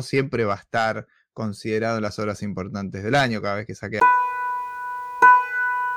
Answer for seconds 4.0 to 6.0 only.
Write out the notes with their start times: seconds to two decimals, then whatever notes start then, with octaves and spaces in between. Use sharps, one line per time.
4.01 B4
5.22 B4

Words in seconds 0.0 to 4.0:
Siempre va a estar considerado en las obras importantes del año cada vez que saque